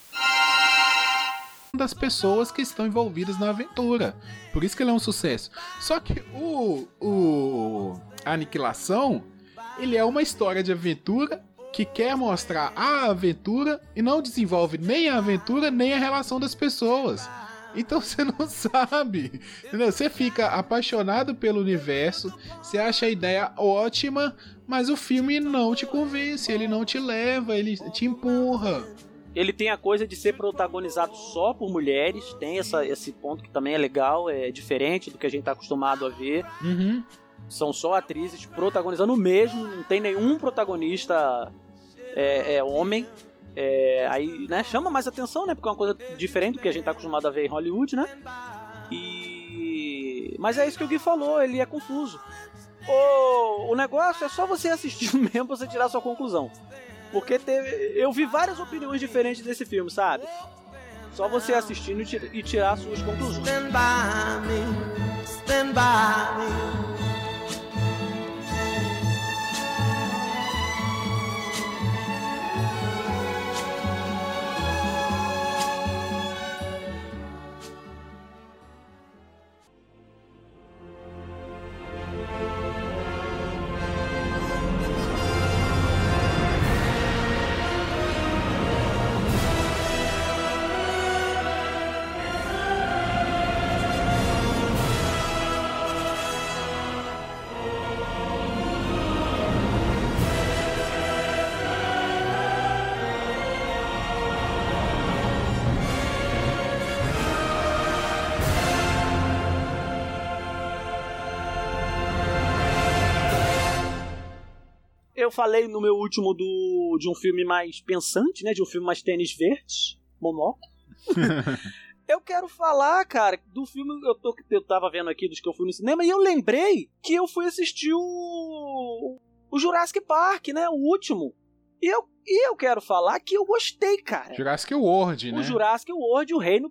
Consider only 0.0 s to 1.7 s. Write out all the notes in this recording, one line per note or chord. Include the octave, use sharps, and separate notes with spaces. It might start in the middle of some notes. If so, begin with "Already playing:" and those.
G5 A#5 C6 E6 F6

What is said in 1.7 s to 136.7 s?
das pessoas que estão envolvidas na aventura. Por isso que ele é um sucesso. Só que o, o Aniquilação, ele é uma história de aventura que quer mostrar a aventura e não desenvolve nem a aventura nem a relação das pessoas. Então você não sabe. Você fica apaixonado pelo universo, você acha a ideia ótima, mas o filme não te convence, ele não te leva, ele te empurra. Ele tem a coisa de ser protagonizado só por mulheres, tem essa, esse ponto que também é legal, é diferente do que a gente tá acostumado a ver. Uhum. São só atrizes protagonizando o mesmo, não tem nenhum protagonista é, é, homem. É, aí, né, chama mais atenção, né? Porque é uma coisa diferente do que a gente tá acostumado a ver em Hollywood, né? E. Mas é isso que o Gui falou, ele é confuso. O, o negócio é só você assistir mesmo pra você tirar sua conclusão. Porque teve, eu vi várias opiniões diferentes desse filme, sabe? Só você assistindo e, e tirar suas conclusões. Stand by me, stand by me. Falei no meu último do, de um filme mais pensante, né? De um filme mais tênis verdes, monóculo. eu quero falar, cara, do filme. Eu, tô, eu tava vendo aqui dos que eu fui no cinema e eu lembrei que eu fui assistir o. O Jurassic Park, né? O último. E eu, e eu quero falar que eu gostei, cara. Jurassic World, né? O Jurassic World, o Reino